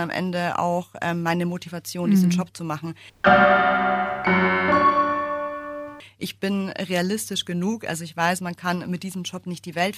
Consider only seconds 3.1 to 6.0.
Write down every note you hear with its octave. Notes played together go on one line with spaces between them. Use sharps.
C2 F#4 D5 D#6 F6 G6
F#2 C#7
D4 C#6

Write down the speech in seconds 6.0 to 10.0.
Ich bin realistisch genug, also ich weiß, man kann mit diesem Job nicht die Welt